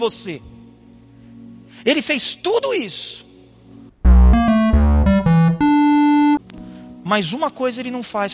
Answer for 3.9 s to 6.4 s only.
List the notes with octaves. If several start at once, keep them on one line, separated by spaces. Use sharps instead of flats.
B1
A#3
A3
D2
G3
E3
D4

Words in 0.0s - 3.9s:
você. Ele fez tudo isso,